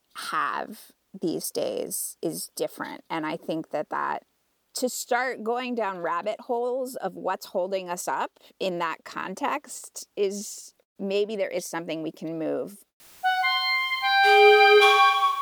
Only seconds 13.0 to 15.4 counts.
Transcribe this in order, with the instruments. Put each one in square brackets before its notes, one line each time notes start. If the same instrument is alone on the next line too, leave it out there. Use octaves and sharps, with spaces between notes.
[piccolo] F#5
C6
G5
[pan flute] G#4
C#6